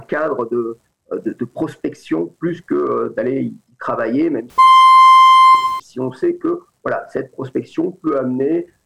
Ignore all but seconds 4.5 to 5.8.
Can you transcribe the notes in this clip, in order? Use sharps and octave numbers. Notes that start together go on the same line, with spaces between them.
C6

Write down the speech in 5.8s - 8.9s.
si on sait que voilà, cette prospection peut amener